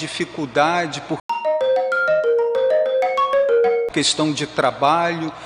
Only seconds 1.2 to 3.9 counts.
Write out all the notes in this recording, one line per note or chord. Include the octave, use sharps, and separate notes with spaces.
A#5
D#5
C5
F#5
F6
D#5
A#4
A#5
C5
D#5
C5
F#5
C#6
C#5
A#4
F#5